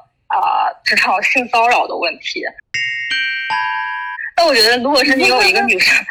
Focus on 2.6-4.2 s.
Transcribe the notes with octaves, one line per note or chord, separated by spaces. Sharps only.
A#6 C7 C#7 E7 F7
G6 D7 F#7 G7
A5 B5 G#6